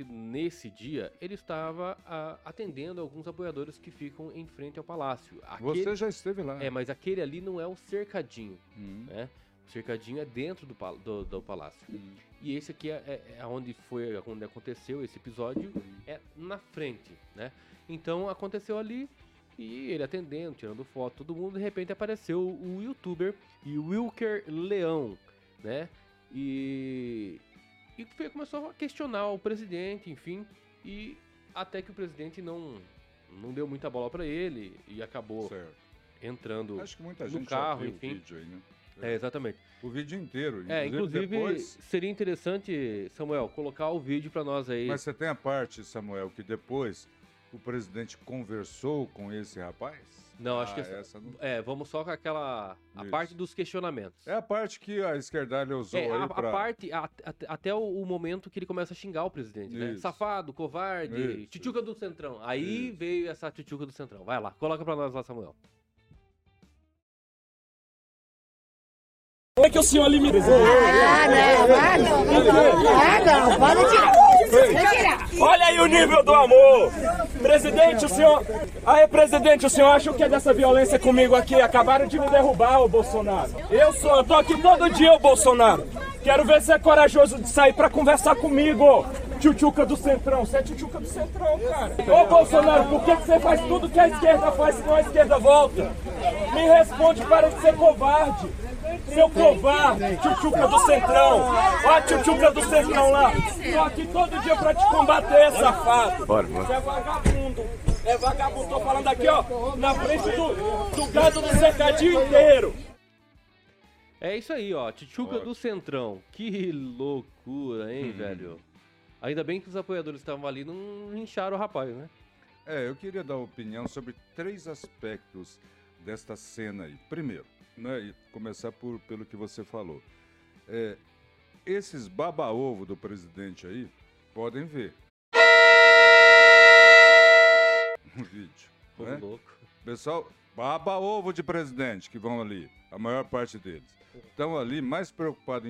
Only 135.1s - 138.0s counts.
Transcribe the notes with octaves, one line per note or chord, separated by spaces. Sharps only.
A#4 E5